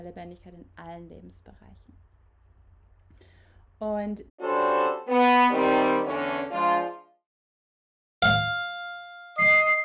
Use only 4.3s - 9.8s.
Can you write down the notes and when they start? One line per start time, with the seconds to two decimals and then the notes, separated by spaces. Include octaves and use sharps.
4.40 G3 C#4 D4 F#4 A4 C5
5.08 B3
5.50 D#3 G3 C4
6.04 E2 D3 C#4
6.51 F3 G#3 D4 F4
8.22 F5
9.38 D#5 C7